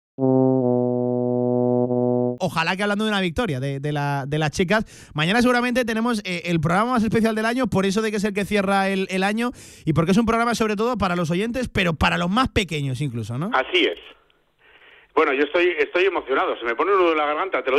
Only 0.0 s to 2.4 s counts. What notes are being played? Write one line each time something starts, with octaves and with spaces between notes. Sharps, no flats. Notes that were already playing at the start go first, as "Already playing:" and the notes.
C3
B2
B2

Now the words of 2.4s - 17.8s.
Ojalá que hablando de una victoria de, de, la, de las chicas. Mañana seguramente tenemos eh, el programa más especial del año, por eso de que es el que cierra el, el año y porque es un programa sobre todo para los oyentes, pero para los más pequeños incluso, ¿no? Así es. Bueno, yo estoy, estoy emocionado, se me pone un nudo en la garganta, te lo